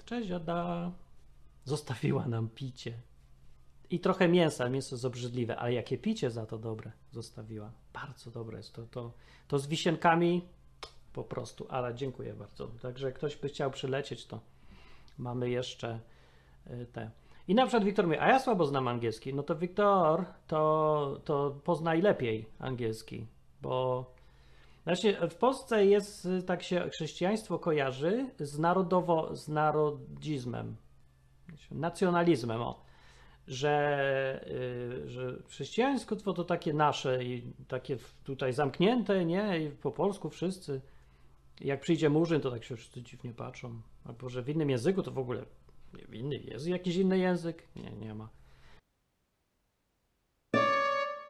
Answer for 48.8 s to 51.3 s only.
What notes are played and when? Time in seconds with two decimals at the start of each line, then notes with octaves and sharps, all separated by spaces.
50.54 C#5 D5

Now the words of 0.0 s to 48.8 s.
Cześć, Ada. Zostawiła nam picie. I trochę mięsa. Mięso jest obrzydliwe, ale jakie picie za to dobre zostawiła. Bardzo dobre jest to. To, to z wisienkami po prostu. Ale dziękuję bardzo. Także jak ktoś by chciał przylecieć, to mamy jeszcze yy, te. I na przykład Wiktor mówi, a ja słabo znam angielski. No to Wiktor, to, to poznaj lepiej angielski, bo znaczy w Polsce jest, tak się chrześcijaństwo kojarzy z narodowo, z narodzizmem, nacjonalizmem, o. Że, yy, że chrześcijaństwo to takie nasze i takie tutaj zamknięte, nie? I po polsku wszyscy. Jak przyjdzie murzyn, to tak się wszyscy dziwnie patrzą. Albo że w innym języku to w ogóle nie, inny jest jakiś inny język? Nie, nie ma.